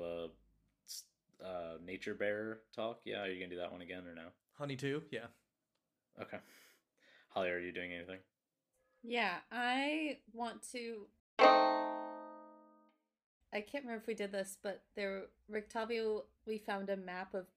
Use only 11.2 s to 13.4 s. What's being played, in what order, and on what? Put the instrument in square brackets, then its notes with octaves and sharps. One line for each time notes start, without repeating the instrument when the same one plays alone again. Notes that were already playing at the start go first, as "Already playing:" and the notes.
[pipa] A3 C4 D#4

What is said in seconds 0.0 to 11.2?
s- uh, Nature Bear talk. Yeah, are you gonna do that one again or no? Honey too, yeah. Okay. Holly, are you doing anything? Yeah, I want to.